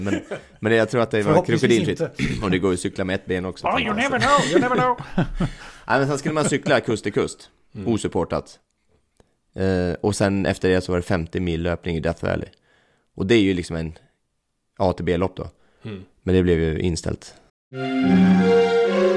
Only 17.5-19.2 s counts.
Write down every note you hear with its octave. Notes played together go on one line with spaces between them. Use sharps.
C3 F5
G2 F#3 G5 G#6
A#4 F5 G5
G3 F#4 C5 C#5